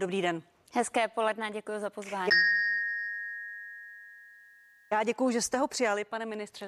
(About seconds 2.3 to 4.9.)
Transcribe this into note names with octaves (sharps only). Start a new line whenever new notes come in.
G#6 A#6